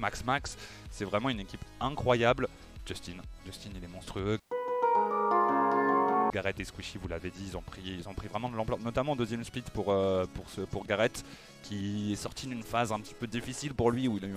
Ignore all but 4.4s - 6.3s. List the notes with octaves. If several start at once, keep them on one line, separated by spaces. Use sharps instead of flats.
B4
B4
A#4
G#3
D5
F4
C#3
F4
F#3
A3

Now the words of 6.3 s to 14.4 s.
Garrett et Squishy, vous l'avez dit, ils ont pris, ils ont pris vraiment de l'ampleur, notamment au deuxième split pour, euh, pour, ce, pour Garrett, qui est sorti d'une phase un petit peu difficile pour lui, où il a eu